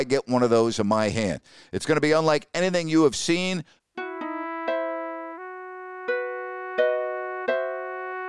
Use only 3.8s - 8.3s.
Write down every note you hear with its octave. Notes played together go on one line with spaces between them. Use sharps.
E4 F#4
D#4
C5 E5
F#4
B4
B4 D#5
F#4 C5 E5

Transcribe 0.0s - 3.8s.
get one of those in my hand? It's going to be unlike anything you have seen.